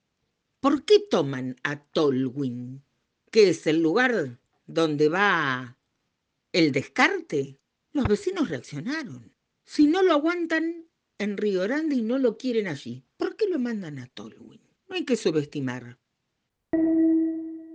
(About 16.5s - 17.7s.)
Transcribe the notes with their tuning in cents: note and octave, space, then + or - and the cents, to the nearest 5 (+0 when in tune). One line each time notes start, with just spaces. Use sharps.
E4 -35